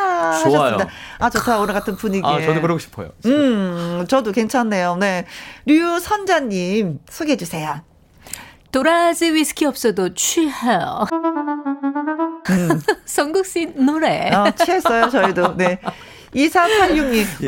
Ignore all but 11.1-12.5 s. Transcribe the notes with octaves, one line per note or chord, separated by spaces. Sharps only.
E4
E4
D4
D4
C#4
C#4
D4
D#4
E4